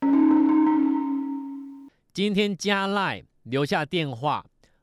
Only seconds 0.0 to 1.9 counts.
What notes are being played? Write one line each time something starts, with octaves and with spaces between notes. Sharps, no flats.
C#4
D#4
C#4
D#4
C#4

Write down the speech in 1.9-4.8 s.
今天加赖留下电话。